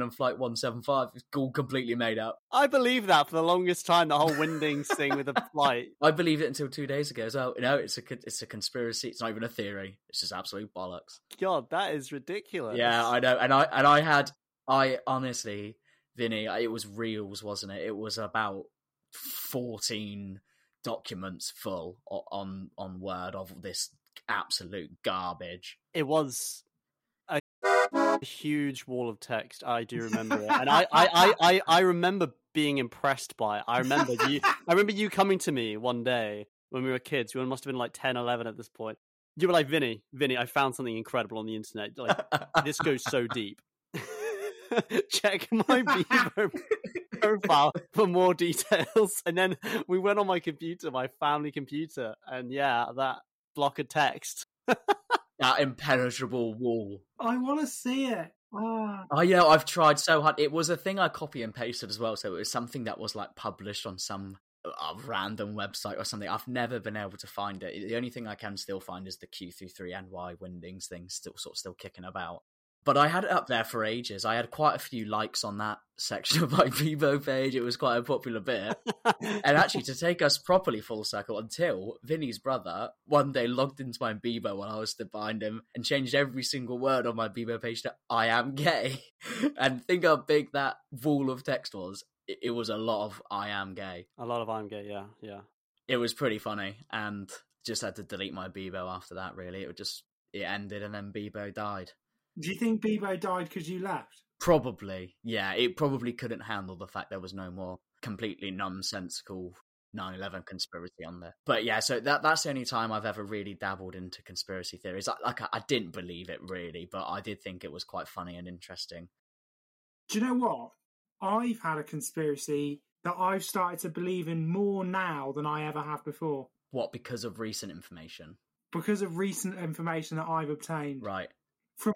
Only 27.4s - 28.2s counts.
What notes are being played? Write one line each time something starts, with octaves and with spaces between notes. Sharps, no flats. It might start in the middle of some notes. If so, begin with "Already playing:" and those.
G4 B4 D#5 F5
G#3 C#4 E4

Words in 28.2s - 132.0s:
huge wall of text. I do remember it, and I, I, I, I, I remember being impressed by it. I remember you. I remember you coming to me one day when we were kids. We must have been like 10, 11 at this point. You were like, "Vinny, Vinny, I found something incredible on the internet. Like this goes so deep. Check my Bebo profile for more details." And then we went on my computer, my family computer, and yeah, that block of text. That impenetrable wall. I want to see it. Ah, Oh yeah, I've tried so hard. It was a thing I copy and pasted as well, so it was something that was like published on some uh, random website or something. I've never been able to find it. The only thing I can still find is the Q33NY Windings thing, still sort of still kicking about. But I had it up there for ages. I had quite a few likes on that section of my Bebo page. It was quite a popular bit. and actually, to take us properly full circle, until Vinny's brother one day logged into my Bebo when I was stood behind him and changed every single word on my Bebo page to "I am gay." and think how big that wall of text was. It, it was a lot of "I am gay." A lot of I'm gay. Yeah, yeah. It was pretty funny, and just had to delete my Bebo after that. Really, it would just it ended, and then Bebo died. Do you think Bebo died because you left? Probably, yeah. It probably couldn't handle the fact there was no more completely nonsensical 9/11 conspiracy on there. But yeah, so that that's the only time I've ever really dabbled into conspiracy theories. Like, like I, I didn't believe it really, but I did think it was quite funny and interesting. Do you know what? I've had a conspiracy that I've started to believe in more now than I ever have before What because of recent information, because of recent information that I've obtained right? From